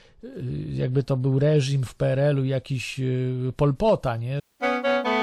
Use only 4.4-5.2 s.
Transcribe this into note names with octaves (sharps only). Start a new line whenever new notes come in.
B3 C#4
B3 C#4
A3 B3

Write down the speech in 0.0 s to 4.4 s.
y, jakby to był reżim w PRL-u jakiś y, Polpota, nie?